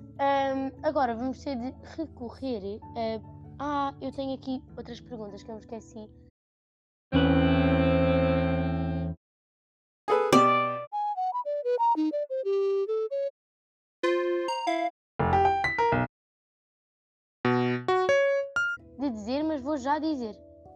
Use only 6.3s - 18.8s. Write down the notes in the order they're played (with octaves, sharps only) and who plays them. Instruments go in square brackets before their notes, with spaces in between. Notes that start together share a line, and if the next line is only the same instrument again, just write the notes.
[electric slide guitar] E2 C#4 B4 [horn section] A2 C4
[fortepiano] G#4 A4 B4
[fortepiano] B2 G4 [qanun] D5
[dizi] G#5
F#5
B5
D5
B4
A#5
D#4
D5
C5
G4
A4
C#5
[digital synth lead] F4 [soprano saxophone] C5
[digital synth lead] A#5
[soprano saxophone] E4 [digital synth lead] F5
[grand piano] F1
G4
G5
B6
A#4
B1
[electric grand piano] B2
F#4
C#5
F6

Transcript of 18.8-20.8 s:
de dizer, mas vou já dizer.